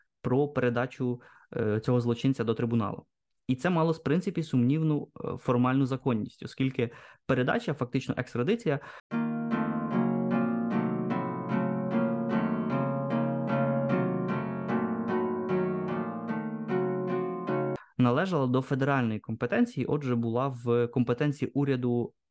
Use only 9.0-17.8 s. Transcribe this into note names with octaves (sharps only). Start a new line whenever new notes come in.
D#3 A#3 F4
F2 D#3 A3 C4 F4
C#3 F#3 A#3 D#4
A#2 F3 C4 F4
C3 D#3 F#3 A3 D#4
A2 F3 C4 F#4
C#3 F#3 A3 C4 F#4
A2 F3 A#3 C#4 F4
F#2 D#3 A3 C4 F#4
C#3 F3 C4
C#3 F3 A#3 D#4
F2 C#3 A3 C#4 F4
C3 D#3 F#3 C4 F4
F#2 C#3 A3 C4
A#2 A3 C4 D#4 F#4
A2 A3 D#4 F#4
F#2 D#3 F#3
A#2 F3 A3
D#3 A3 D#4
C#3 F#3 C4 F#4
F3 C4 F#4
C#3 A3 D#4 F#4